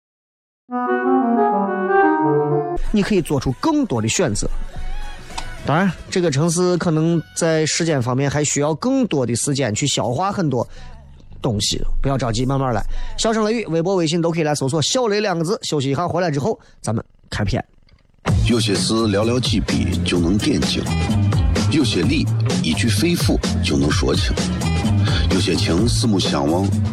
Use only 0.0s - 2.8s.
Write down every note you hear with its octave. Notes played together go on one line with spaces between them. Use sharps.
B3
F#4
C4
A#3
G#4
G3
F#4
G4
D#4
D3
D3
F4